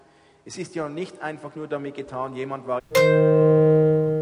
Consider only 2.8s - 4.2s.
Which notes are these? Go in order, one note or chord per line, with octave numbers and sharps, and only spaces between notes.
D#3 C5 G6